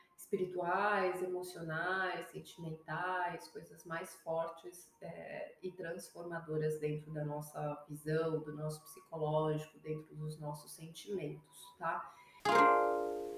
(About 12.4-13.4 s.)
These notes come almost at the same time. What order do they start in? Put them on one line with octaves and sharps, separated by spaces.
G#4 F4 A#4 C5 D4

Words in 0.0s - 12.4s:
espirituais, emocionais, sentimentais, coisas mais fortes é, e transformadoras dentro da nossa visão, do nosso psicológico, dentro dos nossos sentimentos, tá?